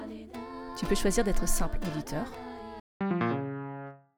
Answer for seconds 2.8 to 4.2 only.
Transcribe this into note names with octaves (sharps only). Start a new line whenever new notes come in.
G3
F3
A#2
C#3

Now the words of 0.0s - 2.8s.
Tu peux choisir d'être simple auditeur